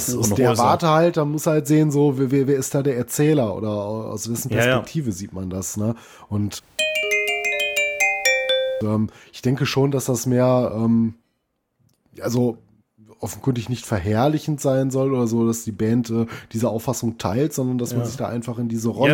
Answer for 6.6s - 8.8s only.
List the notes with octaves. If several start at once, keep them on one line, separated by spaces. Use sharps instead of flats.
D#5 D#7 G7
D7 F7
G#4
C7 D#7
F5 D7 F7
C7 D#7
D5
D#7 G7
D5 D7 F7
G5 C7 D#7
C5 A#6 D7
C5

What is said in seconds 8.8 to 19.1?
ähm, ich denke schon, dass das mehr, ähm, also offenkundig nicht verherrlichend sein soll oder so, dass die Band äh, diese Auffassung teilt, sondern dass man Ja. sich da einfach in diese Rolle